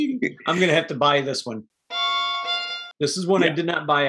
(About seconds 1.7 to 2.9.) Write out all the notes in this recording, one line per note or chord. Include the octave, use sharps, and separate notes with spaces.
F5 C#6
F5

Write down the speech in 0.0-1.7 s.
kitty. I'm gonna have to buy this one.